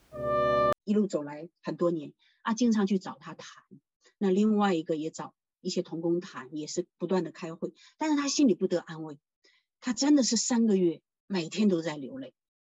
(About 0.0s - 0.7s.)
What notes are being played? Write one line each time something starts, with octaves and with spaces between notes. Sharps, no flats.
C#2 B2 D5